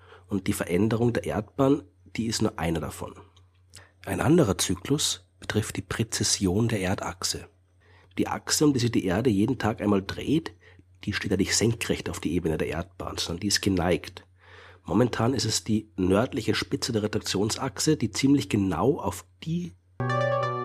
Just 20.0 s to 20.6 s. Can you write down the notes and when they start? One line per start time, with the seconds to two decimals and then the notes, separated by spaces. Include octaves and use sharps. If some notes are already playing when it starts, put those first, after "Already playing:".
Already playing: B2 G4 C#5
20.09 D5
20.21 D5
20.32 C#5
20.43 B2 D5